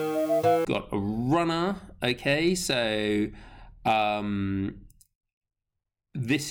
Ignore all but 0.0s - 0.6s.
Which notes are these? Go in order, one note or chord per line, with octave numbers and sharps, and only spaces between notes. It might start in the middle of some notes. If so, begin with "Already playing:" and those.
Already playing: D#3
D#5
E5
E3 F5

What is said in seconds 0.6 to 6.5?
got a runner. Okay, so um, this